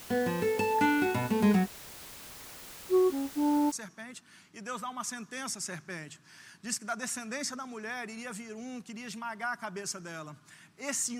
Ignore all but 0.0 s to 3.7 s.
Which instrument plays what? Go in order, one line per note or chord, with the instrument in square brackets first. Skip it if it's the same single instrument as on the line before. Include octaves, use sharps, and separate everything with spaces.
[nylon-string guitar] B3
F3
A4
A5
D4
F#4
B2
A3
G#3
F#3
[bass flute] F#4
C#4
D4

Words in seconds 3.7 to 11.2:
serpente e Deus dá uma sentença à serpente. Diz que da descendência da mulher iria vir um que iria esmagar a cabeça dela. Esse